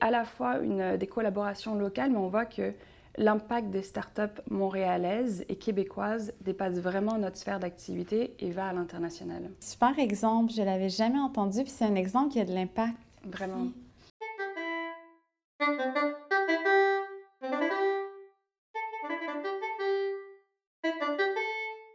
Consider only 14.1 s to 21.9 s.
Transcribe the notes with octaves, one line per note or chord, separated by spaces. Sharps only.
A4
G4
E4
D4
C4
D4
G4
E4
G4
C4
D4
E4
G4
A4
A4
D4
E4
E4
D4
G4
A4
G4
E4
D4
G4
A4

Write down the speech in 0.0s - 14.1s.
à la fois une, des collaborations locales, mais on voit que l'impact des startups montréalaises et québécoises dépasse vraiment notre sphère d'activité et va à l'international. Super exemple, je l'avais jamais entendu, puis c'est un exemple qui a de l'impact. Vraiment.